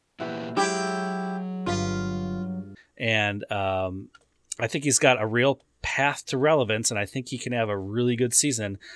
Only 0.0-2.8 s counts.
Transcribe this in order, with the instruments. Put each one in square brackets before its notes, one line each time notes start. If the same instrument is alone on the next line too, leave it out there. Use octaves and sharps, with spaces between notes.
[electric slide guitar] A#2 E3 B3 [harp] E4 F#4 G4
[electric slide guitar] F#3 [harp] G#3 [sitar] E4 G4
[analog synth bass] G1 [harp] G2 B6 [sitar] F4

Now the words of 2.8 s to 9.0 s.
and um, I think he's got a real path to relevance, and I think he can have a really good season,